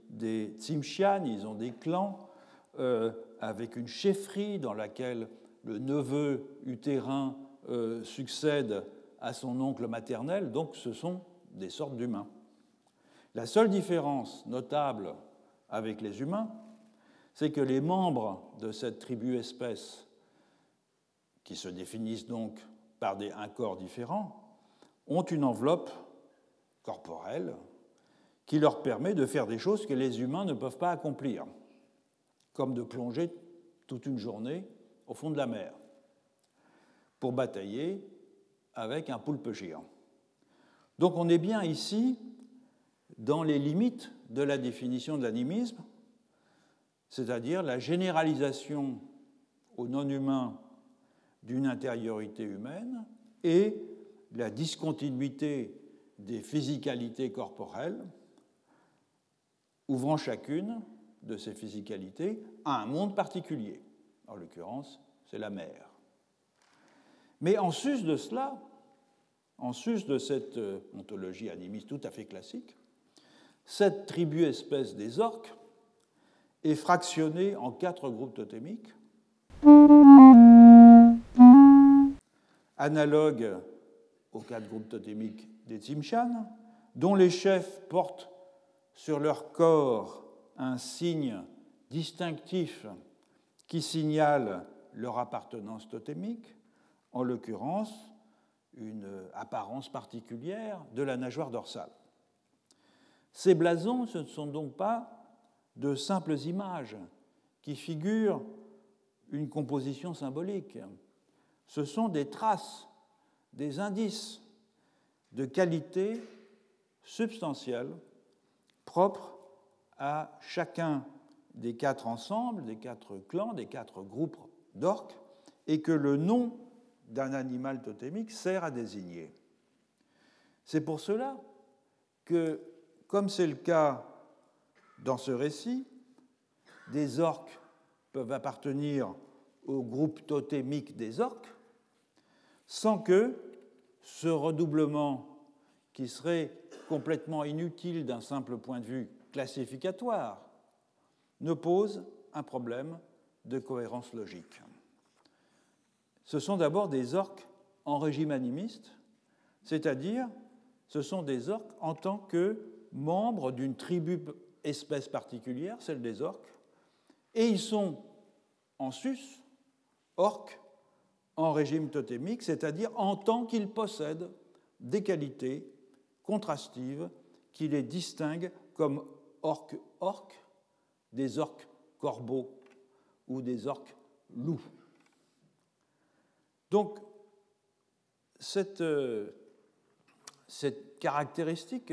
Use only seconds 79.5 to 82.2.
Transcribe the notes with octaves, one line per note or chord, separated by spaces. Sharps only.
D4
D4
C#4
C4
A#3
B3
C#4